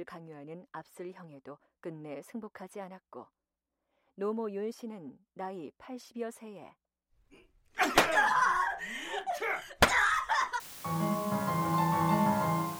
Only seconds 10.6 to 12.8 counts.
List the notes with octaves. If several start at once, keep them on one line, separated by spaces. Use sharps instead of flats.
E2 C#6
G#3
G#3
C#3
E2 C6
E2
C6
E2 A5
E2 C#6
C6
G#3 A5
C#3
E2 C6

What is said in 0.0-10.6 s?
강요하는 압술 형에도 끝내 승복하지 않았고 노모 윤 씨는 나이 80여 세에